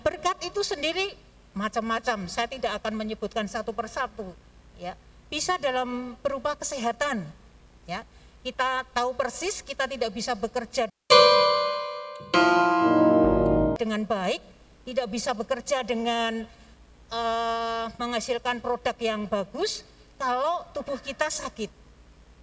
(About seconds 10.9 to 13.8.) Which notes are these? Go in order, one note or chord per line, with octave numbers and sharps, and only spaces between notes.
B4 C5 D5
F3 E4
F#2 A#2 D#4
G#1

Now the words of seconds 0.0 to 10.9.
berkat itu sendiri macam-macam. Saya tidak akan menyebutkan satu persatu, ya. Bisa dalam berupa kesehatan, ya. Kita tahu persis kita tidak bisa bekerja